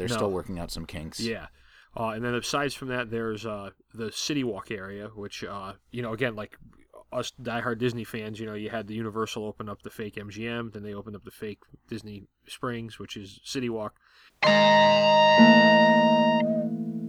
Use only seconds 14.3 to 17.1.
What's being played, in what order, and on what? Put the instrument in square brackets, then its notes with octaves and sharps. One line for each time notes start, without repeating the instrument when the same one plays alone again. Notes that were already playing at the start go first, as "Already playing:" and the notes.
[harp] D#3 G#3 [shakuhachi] D#5 [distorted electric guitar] A#5 C6
[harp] E3 A3 A#3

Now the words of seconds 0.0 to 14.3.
They're No. still working out some kinks. Yeah. Uh, and then aside from that, there's uh, the City Walk area, which, uh, you know, again, like us diehard Disney fans, you know, you had the Universal open up the fake MGM, then they opened up the fake Disney Springs, which is City Walk,